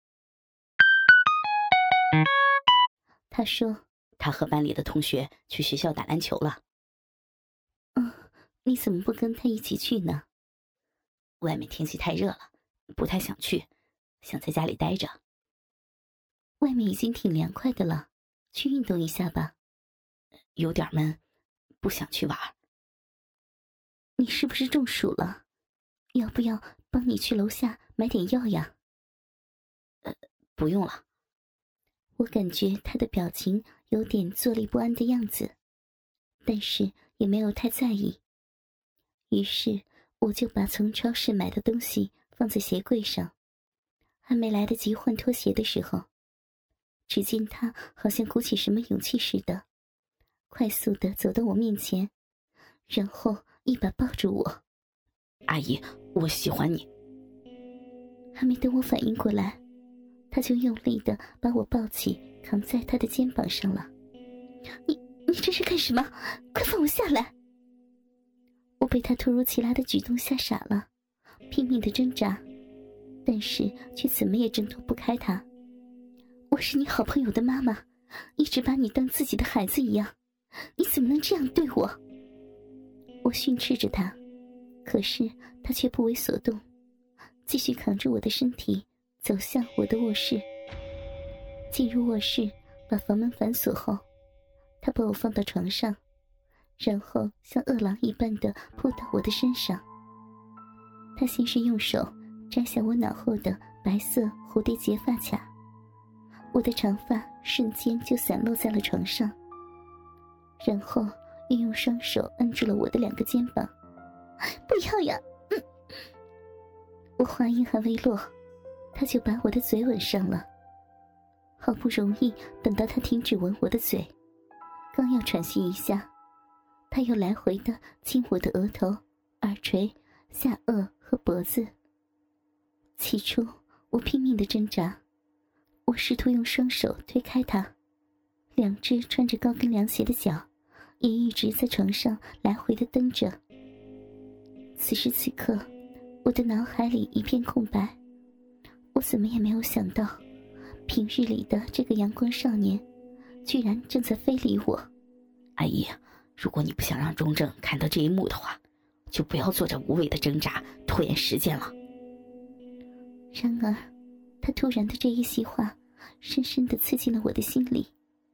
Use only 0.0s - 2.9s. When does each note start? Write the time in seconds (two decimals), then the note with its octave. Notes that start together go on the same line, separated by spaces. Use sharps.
0.80 G6
1.09 F#6
1.27 D#6
1.44 G#5
1.72 F#5
1.92 F#5
2.13 D#3
2.26 C#5
2.68 B5